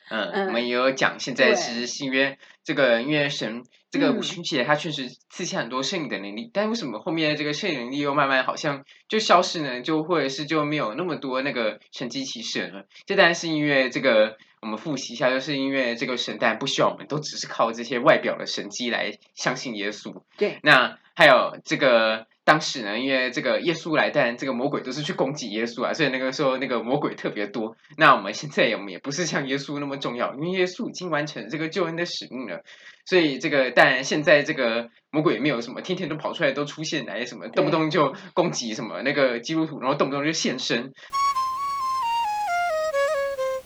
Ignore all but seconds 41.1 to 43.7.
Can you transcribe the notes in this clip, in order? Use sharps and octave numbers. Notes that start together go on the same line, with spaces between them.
C#6
C6
C#6
C6
A#5
G#5
F5
D#5
C#5
D#5
C#5
C5